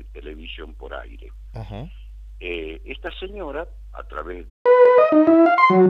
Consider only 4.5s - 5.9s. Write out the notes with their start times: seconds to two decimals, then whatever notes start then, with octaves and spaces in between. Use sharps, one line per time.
4.66 B4
4.85 B4
4.98 D#5
5.12 D#4
5.27 E4
5.46 F5
5.58 C6
5.70 F#3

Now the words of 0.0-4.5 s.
televisión por aire. Eh, esta señora, a través